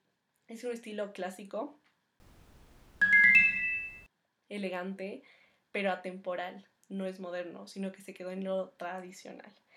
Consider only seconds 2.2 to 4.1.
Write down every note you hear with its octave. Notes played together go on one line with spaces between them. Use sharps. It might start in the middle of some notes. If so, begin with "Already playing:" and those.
G#6
C7
B6
E7